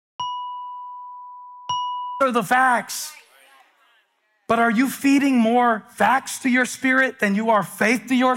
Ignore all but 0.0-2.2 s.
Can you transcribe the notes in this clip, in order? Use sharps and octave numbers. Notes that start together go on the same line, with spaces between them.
B5
B5